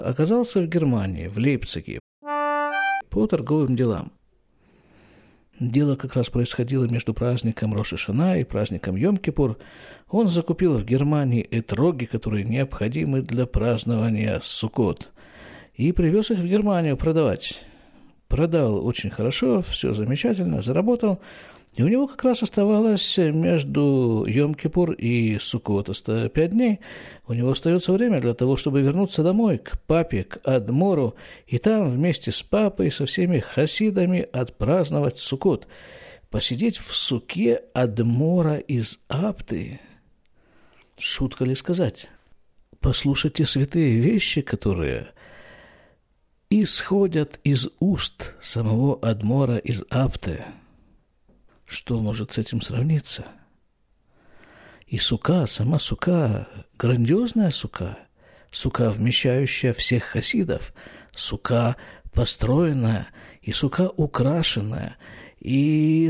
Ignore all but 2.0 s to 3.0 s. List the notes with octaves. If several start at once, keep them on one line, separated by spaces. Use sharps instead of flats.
D4
G5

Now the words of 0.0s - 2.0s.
оказался в Германии, в Лейпциге,